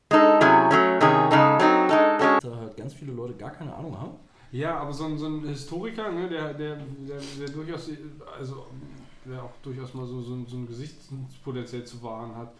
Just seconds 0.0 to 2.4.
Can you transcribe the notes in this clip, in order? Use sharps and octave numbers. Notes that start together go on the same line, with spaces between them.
G#3 D#4 A4
C3 F#3 C#4 E4 G#4
F#3 A3 C#4
C3 D#3 C#4 G#4
C#3 G#3 D#4 A4
F#3 C4 D#4
G#3 D#4 A4
G#3 C#4 F#4 A4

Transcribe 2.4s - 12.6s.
da halt ganz viele Leute gar keine Ahnung haben. Ja, aber so ein, so ein Historiker, ne, der, der, der, der durchaus, also der auch durchaus mal so, so, ein- so ein Gesichtspotenzial zu wahren hat.